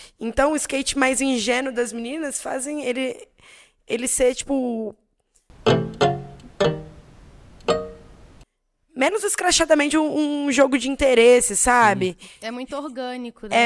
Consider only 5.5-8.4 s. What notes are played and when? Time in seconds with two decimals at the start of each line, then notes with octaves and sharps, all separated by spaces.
5.67 A2 C3 E3
6.01 C#3 F#3 F4
6.61 D#3 G3
7.69 F#2 D#5